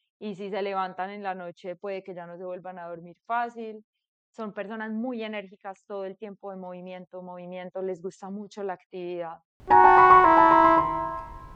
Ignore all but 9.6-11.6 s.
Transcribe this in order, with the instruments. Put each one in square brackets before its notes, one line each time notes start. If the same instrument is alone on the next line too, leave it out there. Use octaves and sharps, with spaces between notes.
[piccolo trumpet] F#4 [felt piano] G#5 A#5
[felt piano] G5 A5
B5 C#6
B5 C#6
[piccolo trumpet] E4 [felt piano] A#5 C6
[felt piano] A5 B5
A#5 C6
A#5 C6
A#5 C6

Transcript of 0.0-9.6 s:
Y si se levantan en la noche, puede que ya no se vuelvan a dormir fácil son personas muy enérgicas todo el tiempo de movimiento, movimiento, les gusta mucho la actividad,